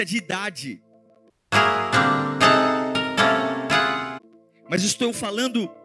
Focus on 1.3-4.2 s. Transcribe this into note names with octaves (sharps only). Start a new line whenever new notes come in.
F#3 A#3 E4 G#4 A#4
D3 G3 A#3 C4 D4
C3 D#4 G#4 A4 E5 F#5
A#4
C3 A3 A#3 C#4 E4 A4
E4 F4 G#4 F#5